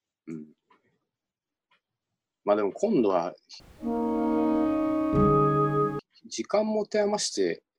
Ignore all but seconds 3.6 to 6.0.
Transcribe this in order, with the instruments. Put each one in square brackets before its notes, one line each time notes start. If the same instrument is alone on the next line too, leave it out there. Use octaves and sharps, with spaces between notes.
[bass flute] A#3 [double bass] C#4 D#4
[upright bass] D3 G3 [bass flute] G#4